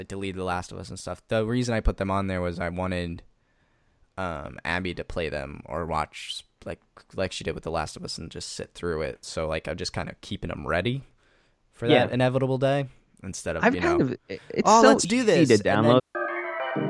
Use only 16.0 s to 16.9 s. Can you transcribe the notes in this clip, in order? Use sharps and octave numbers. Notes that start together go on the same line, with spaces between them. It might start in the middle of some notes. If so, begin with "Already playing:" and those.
F4 D5 D#5 G5 G#5
A5 A#5 C6 C#6
E5 B5
C5 E5 G5 A#5 D6 F#6
C3 D#3 G3 A3 A#3 D#4